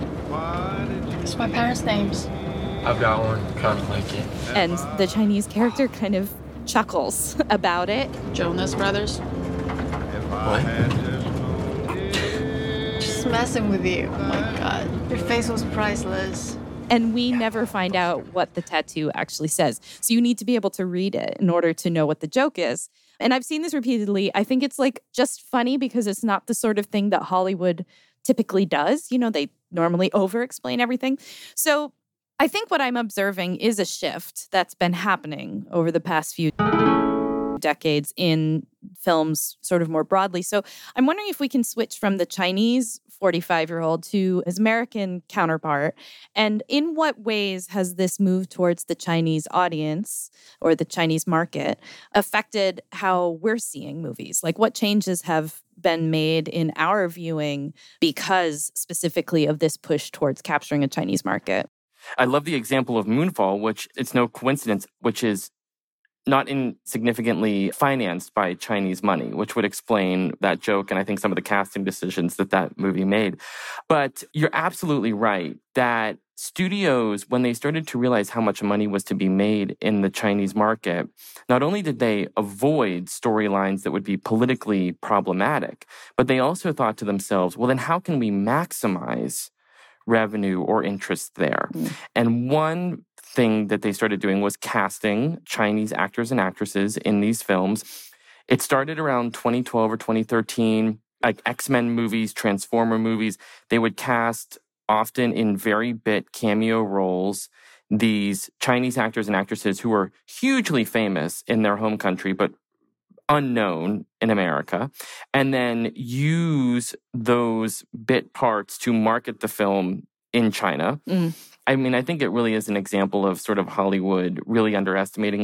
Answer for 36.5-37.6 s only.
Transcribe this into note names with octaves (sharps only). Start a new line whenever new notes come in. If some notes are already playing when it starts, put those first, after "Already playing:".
G#3
A3
E4
A3
C#4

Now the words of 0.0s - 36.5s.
It's my parents' names. I've got one, kind of like it. And the Chinese character kind of chuckles about it. Jonas Brothers. What? Just messing with you. Oh my god. Your face was priceless. And we never find out what the tattoo actually says. So you need to be able to read it in order to know what the joke is. And I've seen this repeatedly. I think it's like just funny because it's not the sort of thing that Hollywood typically does. You know, they normally over explain everything. So I think what I'm observing is a shift that's been happening over the past few